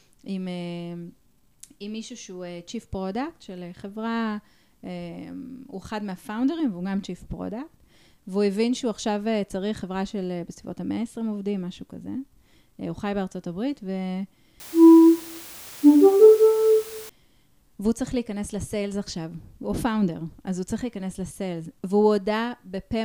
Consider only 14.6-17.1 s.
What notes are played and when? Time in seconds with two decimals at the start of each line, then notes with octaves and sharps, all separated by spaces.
14.74 E4
15.83 D4
16.01 G4
16.19 A4
16.38 A4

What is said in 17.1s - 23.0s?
והוא צריך להיכנס לסיילס עכשיו, הוא פאונדר, אז הוא צריך להיכנס לסיילס, והוא הודה בפה